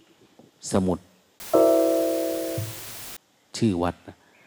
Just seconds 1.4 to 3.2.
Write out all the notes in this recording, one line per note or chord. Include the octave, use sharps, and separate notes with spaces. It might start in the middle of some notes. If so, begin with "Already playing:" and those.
E4 F#4 A#4 C5 D5 E5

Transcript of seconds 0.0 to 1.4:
สมุด